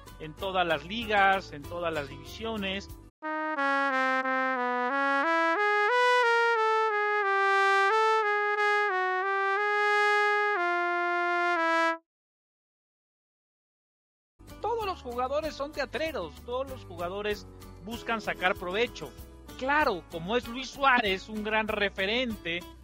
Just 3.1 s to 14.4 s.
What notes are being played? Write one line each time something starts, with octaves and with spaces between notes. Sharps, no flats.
D#4
C#4
C4
C4
B3
C#4
E4
G#4
B4
A#4
A4
G#4
G4
A4
G#4
G#4
F#4
G4
G#4
F4
E4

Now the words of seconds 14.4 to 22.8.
Todos los jugadores son teatreros, todos los jugadores buscan sacar provecho. Claro, como es Luis Suárez, un gran referente,